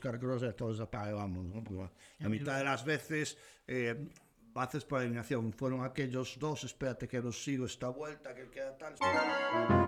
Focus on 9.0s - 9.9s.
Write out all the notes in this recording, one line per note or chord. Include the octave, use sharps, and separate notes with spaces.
F#2 C#4 A5 C6 C#7
B3 D#4 F6 C7
C#5 B5
A#2 E4
F#2 C3 G#3 F4